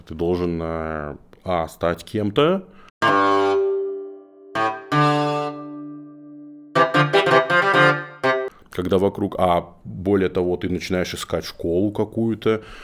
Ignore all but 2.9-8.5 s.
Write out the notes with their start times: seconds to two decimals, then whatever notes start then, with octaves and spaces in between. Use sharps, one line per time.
3.02 A2
3.07 G2
4.55 A2
4.92 D3
6.75 C3 E3
6.94 D3 F3
7.13 E3 G3
7.26 F3
7.31 C3 E3
7.50 F3
7.62 G3
7.74 D3 F3
8.24 C3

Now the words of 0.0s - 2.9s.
Ты должен, э, а, стать кем-то,